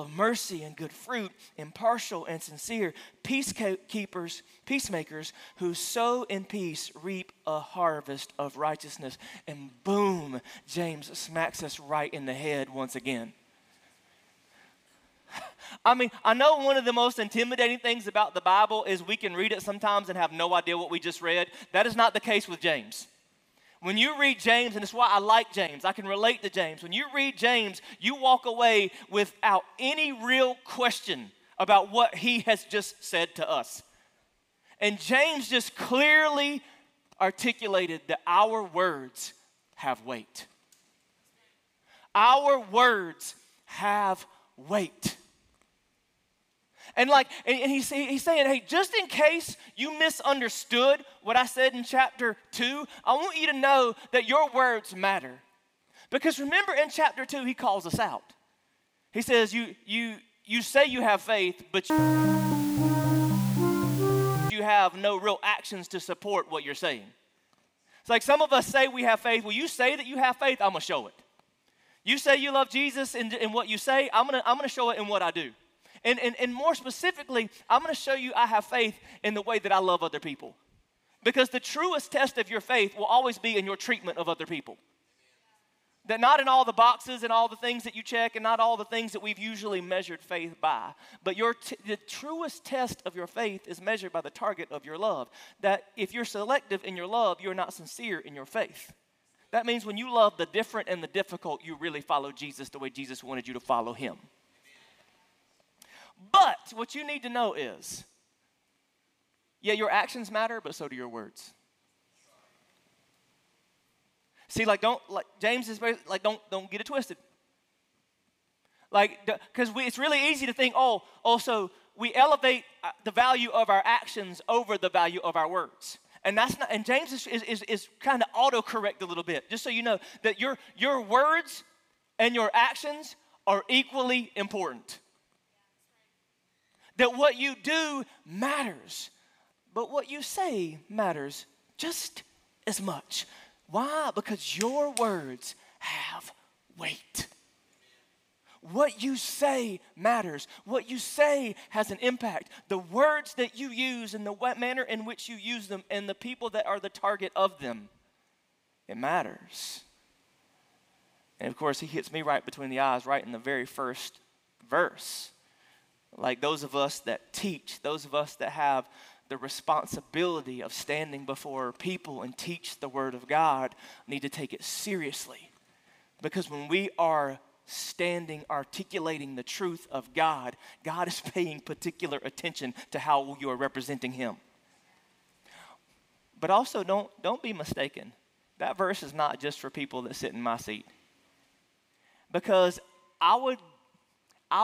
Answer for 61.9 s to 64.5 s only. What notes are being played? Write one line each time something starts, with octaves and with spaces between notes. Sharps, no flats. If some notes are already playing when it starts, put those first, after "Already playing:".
Already playing: D#4
C3
G3
D4
C3 D#4
C3
G3
D4 F4
C3
G4
C3
D#3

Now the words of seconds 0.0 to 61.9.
of mercy and good fruit, impartial and sincere, peacekeepers, peacemakers who sow in peace reap a harvest of righteousness. And boom, James smacks us right in the head once again. I mean, I know one of the most intimidating things about the Bible is we can read it sometimes and have no idea what we just read. That is not the case with James. When you read James, and it's why I like James, I can relate to James. When you read James, you walk away without any real question about what he has just said to us. And James just clearly articulated that our words have weight. Our words have weight. And like, and he's, he's saying, hey, just in case you misunderstood what I said in chapter two, I want you to know that your words matter. Because remember in chapter two, he calls us out. He says, you, you, you say you have faith, but